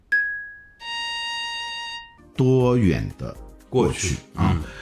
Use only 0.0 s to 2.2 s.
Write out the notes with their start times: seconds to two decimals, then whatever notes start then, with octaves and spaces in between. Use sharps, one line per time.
0.12 G#6
0.83 A#5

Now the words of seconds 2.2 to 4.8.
多远的过去啊。